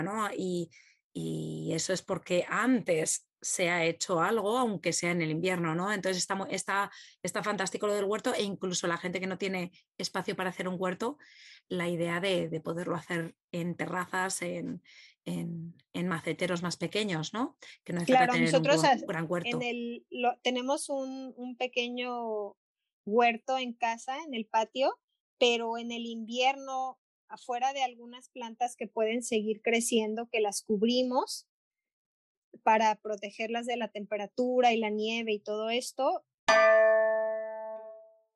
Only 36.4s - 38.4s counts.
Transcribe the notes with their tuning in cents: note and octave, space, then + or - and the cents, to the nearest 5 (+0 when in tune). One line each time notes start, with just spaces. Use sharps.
A3 -5 D6 +25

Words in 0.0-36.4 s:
¿no? Y, y eso es porque antes se ha hecho algo, aunque sea en el invierno, ¿no? Entonces está, está, está fantástico lo del huerto e incluso la gente que no tiene espacio para hacer un huerto, la idea de, poderlo hacer en terrazas, en, en, maceteros más pequeños, ¿no? Que no claro, tener nosotros un, gran huerto. En el, tenemos un, un pequeño huerto en casa, en el patio, pero en el invierno afuera de algunas plantas que pueden seguir creciendo, que las cubrimos para protegerlas de la temperatura y la nieve y todo esto,